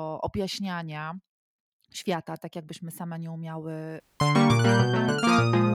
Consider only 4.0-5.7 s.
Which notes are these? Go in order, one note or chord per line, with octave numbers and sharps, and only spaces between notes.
D3 C6
G3 A#3 C#6
A#2 D6
F#6
G3 A#3 G6
B2
F#3 A3
D3 F#6
F6
F3 A#3 D6 D#6
A#2
F3 G#3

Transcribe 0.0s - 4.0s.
objaśniania świata, tak jakbyśmy same nie umiały